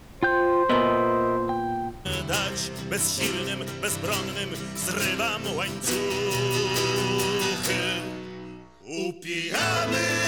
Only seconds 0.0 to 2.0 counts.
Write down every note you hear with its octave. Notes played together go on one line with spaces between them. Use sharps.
F4 C5 G5 G6
A#2 B3 A#4 D#5 E5
G5